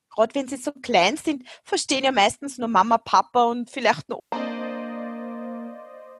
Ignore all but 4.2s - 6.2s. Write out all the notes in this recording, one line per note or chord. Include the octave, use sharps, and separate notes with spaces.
A#3 C4 D4 C5 D5 D#5 A#5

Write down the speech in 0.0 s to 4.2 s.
gerade wenn sie so klein sind, verstehen ja meistens nur Mama, Papa und vielleicht nur